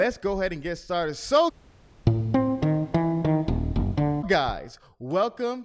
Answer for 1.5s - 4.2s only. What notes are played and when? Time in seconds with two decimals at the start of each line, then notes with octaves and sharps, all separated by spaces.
2.07 A2
2.34 C4
2.62 D#3
2.94 E3
3.25 D#3
3.48 D#1
3.76 F#1
3.97 D3